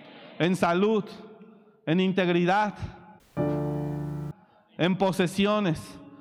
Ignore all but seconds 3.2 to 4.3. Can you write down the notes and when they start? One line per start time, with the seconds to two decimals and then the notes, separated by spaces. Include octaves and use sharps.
3.37 D2 D3 F3 D5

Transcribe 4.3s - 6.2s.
en posesiones.